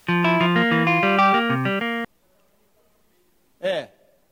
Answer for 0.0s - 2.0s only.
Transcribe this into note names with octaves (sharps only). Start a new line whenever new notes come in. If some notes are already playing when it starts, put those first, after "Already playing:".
F3
E4
F3
A#3
E3
F4
G3
G4
A#3
C3
G3
A#3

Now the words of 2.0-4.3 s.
É.